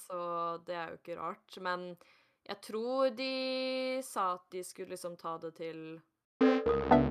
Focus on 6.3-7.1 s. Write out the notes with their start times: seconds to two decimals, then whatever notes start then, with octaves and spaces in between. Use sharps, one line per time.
6.41 C4 A4 B4 D5
6.66 C#2 A#4 D#6
6.91 B3 D4 E5